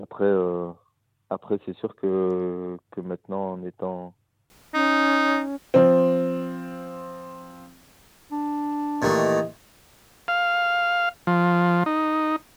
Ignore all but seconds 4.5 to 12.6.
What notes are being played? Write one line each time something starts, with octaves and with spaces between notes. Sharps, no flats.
C#4 D#4
F3 C4
D4
A#2 D#3 E3 A3 G4 D#5
F5
F3
D#4